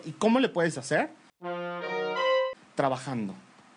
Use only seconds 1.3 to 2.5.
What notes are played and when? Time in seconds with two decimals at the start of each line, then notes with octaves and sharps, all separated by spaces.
1.42 F3
1.80 D#3 F#3 D#4 A#4
2.15 C5 B5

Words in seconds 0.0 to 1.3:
¿Y cómo le puedes hacer?